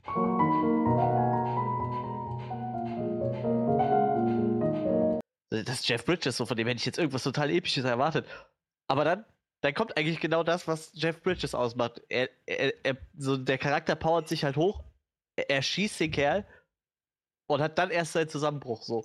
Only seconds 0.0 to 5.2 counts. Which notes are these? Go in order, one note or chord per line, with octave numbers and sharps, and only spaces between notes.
C#6
F#3 A#3
C#6
D#3 B5
A#3
B2 A#5
F5
F#5
A#3
G#5
B2 A#5
G#3 B5
B2 B5
G#3 A#5
B2 G#5
A#3 F#5
A#2 F5
F3 G#3 D#5
B2 C#5
A#3 D#5
C#3 F5
F#5
G#3 F5
A#2
G#3
D#3 D#5
F#3 A#3 C#5 D#5
D#5